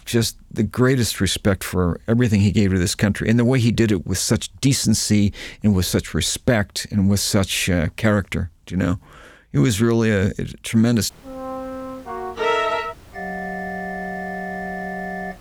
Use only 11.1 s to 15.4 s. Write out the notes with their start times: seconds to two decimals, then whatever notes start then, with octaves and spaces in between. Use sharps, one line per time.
11.24 C4
12.06 A#3 F#4
12.39 D#4 A4 A#4 E5
13.14 F#3 G4 D#5 F5 F#5 A6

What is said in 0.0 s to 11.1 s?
just the greatest respect for everything he gave to this country and the way he did it with such decency and with such respect and with such uh, character, you know. he was really a, a tremendous